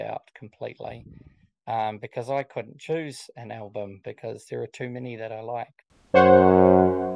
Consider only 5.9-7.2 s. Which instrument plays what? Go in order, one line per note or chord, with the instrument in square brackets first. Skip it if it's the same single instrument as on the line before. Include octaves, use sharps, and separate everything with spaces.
[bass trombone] F#2 [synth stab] C5 C#5 F#5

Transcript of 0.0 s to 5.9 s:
out completely um, because I couldn't choose an album because there are too many that I like.